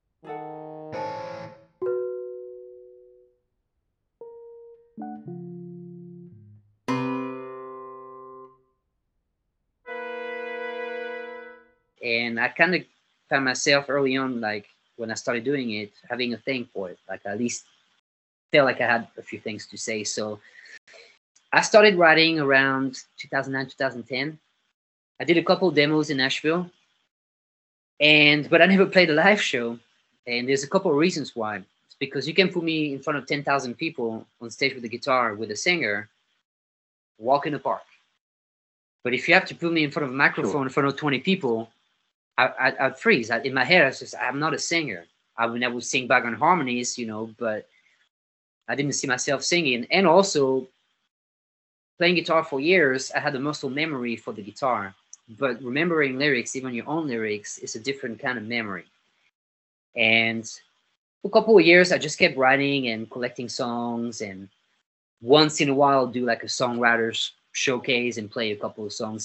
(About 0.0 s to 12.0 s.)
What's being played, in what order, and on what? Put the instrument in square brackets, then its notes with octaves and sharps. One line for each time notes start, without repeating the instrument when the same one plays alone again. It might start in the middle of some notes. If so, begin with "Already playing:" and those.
[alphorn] D#3 [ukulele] G#4 A4 F#5
[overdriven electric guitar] E3 C#5 [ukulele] G#4 [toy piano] C5 A5
[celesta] F#4 B4
[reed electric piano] A#4
A3 D4 F#5
C#3 F3 F4
G#2
[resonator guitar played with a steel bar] C3 C4 B4
[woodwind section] A#3 E4 B4